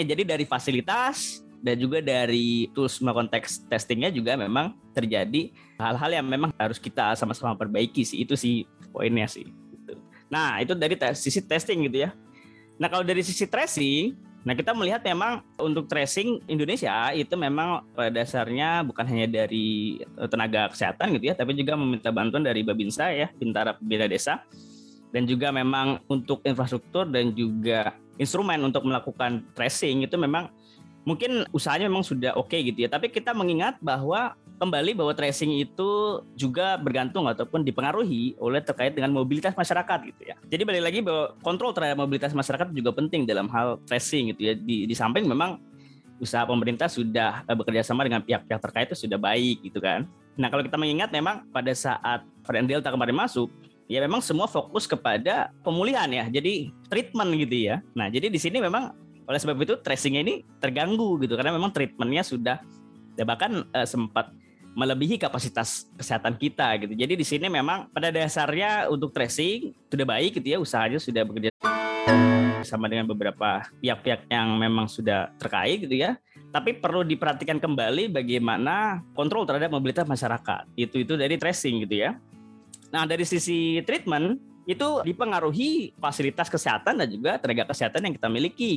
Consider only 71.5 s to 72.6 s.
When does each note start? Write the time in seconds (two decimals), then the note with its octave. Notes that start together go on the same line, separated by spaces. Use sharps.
71.64 A3 E4 A4 D6 F#6
72.07 G#1 A2 B3 C#5 B5 G#6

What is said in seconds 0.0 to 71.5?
Jadi dari fasilitas dan juga dari tools melakukan teks testingnya juga memang terjadi hal-hal yang memang harus kita sama-sama perbaiki sih. Itu sih poinnya sih. Gitu. Nah itu dari sisi testing gitu ya. Nah kalau dari sisi tracing, nah kita melihat memang untuk tracing Indonesia itu memang pada dasarnya bukan hanya dari eh, tenaga kesehatan gitu ya, tapi juga meminta bantuan dari Babinsa ya, Bintara Bina Desa, dan juga memang untuk infrastruktur dan juga instrumen untuk melakukan tracing itu memang mungkin usahanya memang sudah oke okay gitu ya. Tapi kita mengingat bahwa kembali bahwa tracing itu juga bergantung ataupun dipengaruhi oleh terkait dengan mobilitas masyarakat gitu ya. Jadi balik lagi bahwa kontrol terhadap mobilitas masyarakat juga penting dalam hal tracing gitu ya. Di, di samping memang usaha pemerintah sudah bekerja sama dengan pihak-pihak terkait itu sudah baik gitu kan. Nah kalau kita mengingat memang pada saat varian Delta kemarin masuk, ya memang semua fokus kepada pemulihan ya. Jadi treatment gitu ya. Nah jadi di sini memang oleh sebab itu tracingnya ini terganggu gitu karena memang treatmentnya sudah ya bahkan uh, sempat melebihi kapasitas kesehatan kita gitu. Jadi di sini memang pada dasarnya untuk tracing sudah baik gitu ya, usahanya sudah bekerja